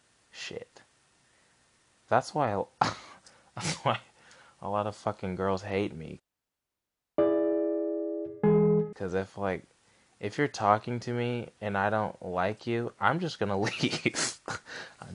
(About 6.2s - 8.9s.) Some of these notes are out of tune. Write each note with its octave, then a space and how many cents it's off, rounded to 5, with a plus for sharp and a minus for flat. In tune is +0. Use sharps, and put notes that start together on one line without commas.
E4 +0 G#4 -5 D5 +10
E3 -15 G#3 -30 G#4 +25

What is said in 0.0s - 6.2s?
shit. That's why I, that's why a lot of fucking girls hate me